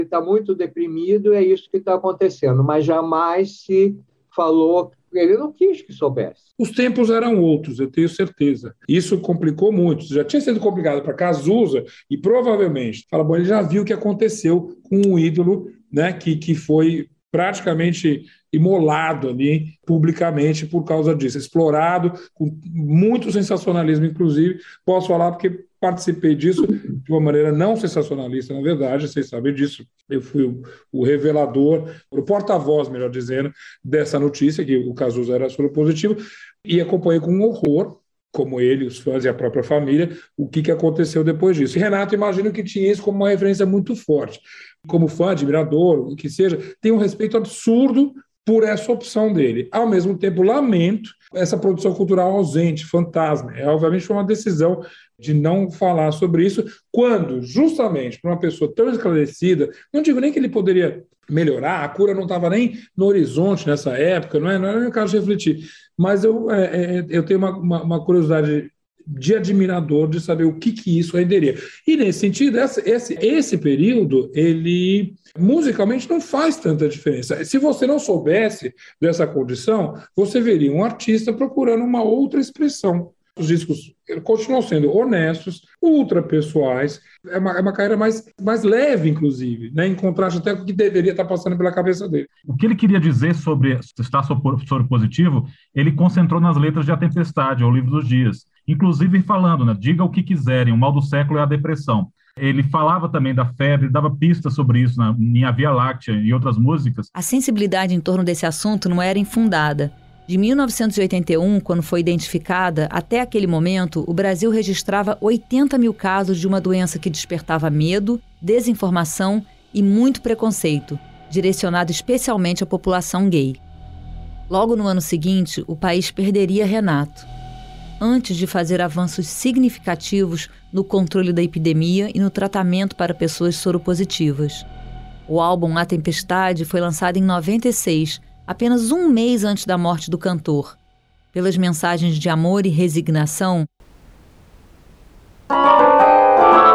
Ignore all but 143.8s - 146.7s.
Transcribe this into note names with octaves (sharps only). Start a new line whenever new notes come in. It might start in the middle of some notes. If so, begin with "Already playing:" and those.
C#4 D#5 B5
C#4 D5 A#5
D4 B4 C5
G#4 D#5 G5
F4 A4 F#5 D6
A3 E4 C#5 E5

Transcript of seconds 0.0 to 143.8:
está muito deprimido, é isso que está acontecendo. Mas jamais se falou ele não quis que soubesse. Os tempos eram outros, eu tenho certeza. Isso complicou muito. Já tinha sido complicado para Cazuza e provavelmente, fala, bom, ele já viu o que aconteceu com um ídolo, né, que, que foi praticamente imolado ali publicamente por causa disso, explorado com muito sensacionalismo, inclusive. Posso falar porque participei disso de uma maneira não sensacionalista, na verdade, vocês sabem disso. Eu fui o, o revelador, o porta-voz, melhor dizendo, dessa notícia, que o Cazuza era soro positivo, e acompanhei com horror como ele, os fãs e a própria família, o que, que aconteceu depois disso. E Renato, imagino que tinha isso como uma referência muito forte. Como fã, admirador, o que seja, tem um respeito absurdo por essa opção dele. Ao mesmo tempo, lamento essa produção cultural ausente, fantasma. É, obviamente, uma decisão de não falar sobre isso, quando, justamente, para uma pessoa tão esclarecida, não digo nem que ele poderia melhorar, a cura não estava nem no horizonte nessa época, não é, não é o caso de refletir, mas eu, é, é, eu tenho uma, uma, uma curiosidade de admirador de saber o que, que isso renderia. E nesse sentido, esse, esse, esse período, ele musicalmente não faz tanta diferença. Se você não soubesse dessa condição, você veria um artista procurando uma outra expressão. Os discos continuam sendo honestos, ultra pessoais, é uma, é uma carreira mais, mais leve, inclusive, né? em contraste até com o que deveria estar passando pela cabeça dele. O que ele queria dizer sobre estar sobre positivo, ele concentrou nas letras de A Tempestade, ao Livro dos Dias. Inclusive falando, né? Diga o que quiserem, o mal do século é a depressão. Ele falava também da febre, dava pistas sobre isso na, em A Via Láctea e outras músicas. A sensibilidade em torno desse assunto não era infundada. De 1981, quando foi identificada, até aquele momento, o Brasil registrava 80 mil casos de uma doença que despertava medo, desinformação e muito preconceito, direcionado especialmente à população gay. Logo no ano seguinte, o país perderia Renato. Antes de fazer avanços significativos no controle da epidemia e no tratamento para pessoas soropositivas. O álbum A Tempestade foi lançado em 96, apenas um mês antes da morte do cantor. Pelas mensagens de amor e resignação,